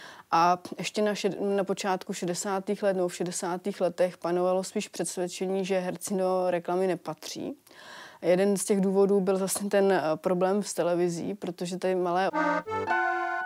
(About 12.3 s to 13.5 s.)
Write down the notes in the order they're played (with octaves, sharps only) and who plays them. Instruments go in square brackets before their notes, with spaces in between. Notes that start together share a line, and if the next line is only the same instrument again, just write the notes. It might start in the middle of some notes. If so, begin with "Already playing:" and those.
[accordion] F3 D4 D#4
G2 A4
[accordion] F4 [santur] F#5 A5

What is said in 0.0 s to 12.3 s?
a ještě na, šed, na počátku 60. let nebo v 60. letech panovalo spíš přesvědčení, že herci do reklamy nepatří. Jeden z těch důvodů byl zase ten eh, problém s televizí, protože ty malé